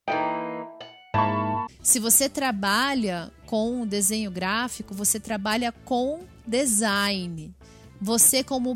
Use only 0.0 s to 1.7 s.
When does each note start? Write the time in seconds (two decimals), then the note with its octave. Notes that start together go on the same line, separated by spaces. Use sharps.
0.08 E3 A#3 D#4 E4 A4 G5
0.81 F#5
1.14 G#2 A#3 E4 A5 B5 C#6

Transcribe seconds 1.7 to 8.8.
se você trabalha com desenho gráfico, você trabalha com design. Você, como